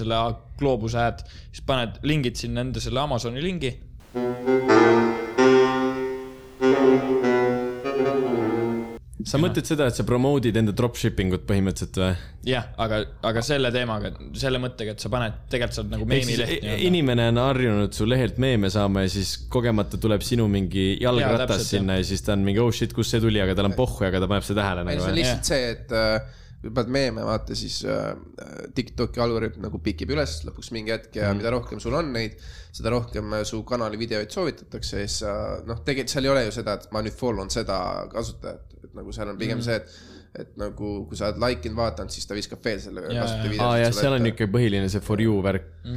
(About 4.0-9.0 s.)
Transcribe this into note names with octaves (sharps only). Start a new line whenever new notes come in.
B2
C3
A2
A#2
C3
C3
C#3
C3
B2
C#3
C3
C#3
B2
A#2
A2
A#2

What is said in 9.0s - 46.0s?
sa mõtled seda, et sa promote'id enda dropshipping ut põhimõtteliselt või? jah, aga, aga selle teemaga, selle mõttega, et sa paned, tegelikult sa oled nagu meemileht inimene on harjunud su lehelt meeme saama ja siis kogemata tuleb sinu mingi jalgratas täpselt, sinna ja siis ta on mingi oh shit, kust see tuli, aga tal on pohhu, aga ta paneb seda tähele ei, nagu see on lihtsalt see, et äh, kui paned meeme, vaata siis äh, Tiktoki algoritm nagu pikib üles lõpuks mingi hetk ja mm. mida rohkem sul on neid, seda rohkem äh, su kanali videoid soovitatakse ja siis sa noh, tegelikult seal ei ole ju seda, et ma nüüd follow n seda kasutajat, et nagu seal on pigem mm. see, et et nagu kui sa oled like inud, vaadanud, siis ta viskab veel selle Jaa, kasutaja jaa. video. aa jah, seal on ikka põhiline see for you värk, Mm.